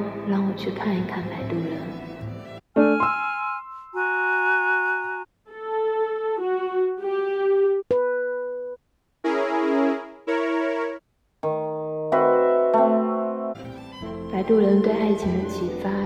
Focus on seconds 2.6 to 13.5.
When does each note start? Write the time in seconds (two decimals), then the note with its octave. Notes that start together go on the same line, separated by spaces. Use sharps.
2.76 A3 D4 G#5 F6
3.00 C6 E6
3.94 F#4 G#5 A#5
5.51 A4
6.40 F#4
7.02 G4
7.91 B4
9.24 C#4 E4 G#4 A#4
10.27 E4 A#4 C#5
11.43 D#3
12.12 C4 F#4 B4 E5
12.73 A3 C4